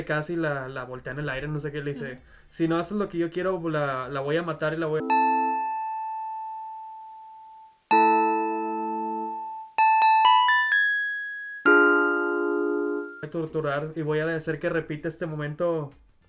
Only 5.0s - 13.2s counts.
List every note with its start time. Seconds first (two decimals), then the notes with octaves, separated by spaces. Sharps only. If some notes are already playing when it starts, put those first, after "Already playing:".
Already playing: C4 E4 A4
5.10 A5
7.91 A3 E4 A4 A5
9.78 A5
10.02 A5
10.25 B5
10.48 A6
10.72 G#6
11.65 D4 F4 G#4 F6